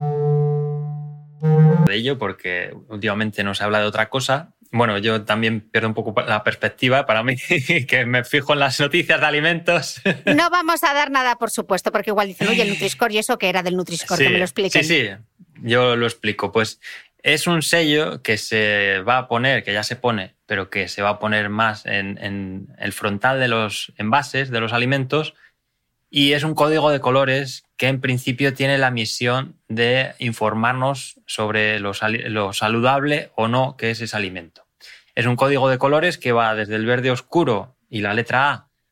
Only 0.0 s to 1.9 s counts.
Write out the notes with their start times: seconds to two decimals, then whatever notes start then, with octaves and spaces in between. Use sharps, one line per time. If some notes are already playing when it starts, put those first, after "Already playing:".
Already playing: D3
1.43 D#3
1.56 D#3
1.69 F3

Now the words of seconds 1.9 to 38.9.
de ello porque últimamente no se habla de otra cosa. Bueno, yo también pierdo un poco la perspectiva para mí, que me fijo en las noticias de alimentos. No vamos a dar nada, por supuesto, porque igual dicen, oye, el Nutriscore, ¿y eso que era del Nutriscore? que me lo expliquen. Sí, sí, yo lo explico. Pues es un sello que se va a poner, que ya se pone, pero que se va a poner más en, el frontal de los envases de los alimentos. Y es un código de colores que en principio tiene la misión de informarnos sobre lo, saludable o no que es ese alimento. Es un código de colores que va desde el verde oscuro y la letra A